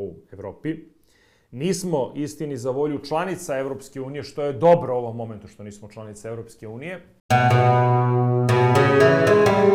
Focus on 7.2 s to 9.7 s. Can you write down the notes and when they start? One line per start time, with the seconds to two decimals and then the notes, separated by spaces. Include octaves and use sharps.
7.30 B2
7.50 B2
8.49 B2
8.75 C#3
9.00 E3
9.27 G#3
9.46 G3